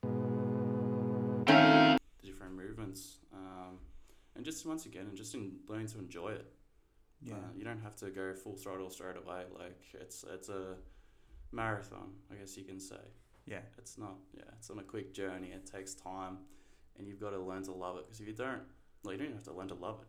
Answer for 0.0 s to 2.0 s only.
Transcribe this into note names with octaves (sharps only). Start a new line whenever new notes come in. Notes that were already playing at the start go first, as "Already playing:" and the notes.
G#2 B2
D#3 A3 C4 C#4 F5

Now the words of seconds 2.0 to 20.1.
different movements. Um, and just once again, and just in learning to enjoy it. Yeah. Uh, you don't have to go full throttle straight away. Like it's it's a marathon, I guess you can say. Yeah. It's not, yeah, it's not a quick journey. It takes time, and you've got to learn to love it. Because if you don't, well, you don't even have to learn to love it.